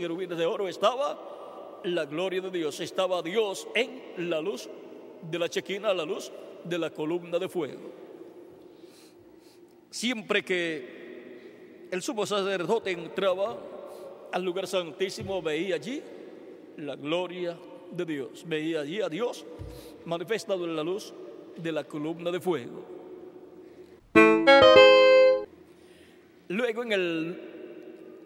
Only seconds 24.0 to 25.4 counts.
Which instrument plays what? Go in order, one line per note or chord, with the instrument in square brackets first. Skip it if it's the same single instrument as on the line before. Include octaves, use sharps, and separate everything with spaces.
[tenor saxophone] A3 [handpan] E4
[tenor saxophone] C#4
[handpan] C5 [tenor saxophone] D#5
[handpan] G#4 [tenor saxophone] C5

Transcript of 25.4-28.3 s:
Luego en el